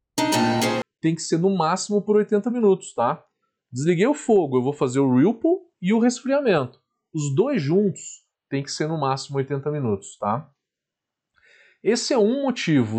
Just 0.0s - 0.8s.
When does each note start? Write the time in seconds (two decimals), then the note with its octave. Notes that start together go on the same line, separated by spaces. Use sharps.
0.18 D4 D#4
0.32 D2 A#2 D#4 G5 A5 A#5
0.61 C#4 G#4 C5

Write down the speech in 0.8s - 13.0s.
tem que ser no máximo por 80 minutos, tá? Desliguei o fogo, eu vou fazer o ripple e o resfriamento. Os dois juntos tem que ser no máximo 80 minutos, tá? Esse é um motivo.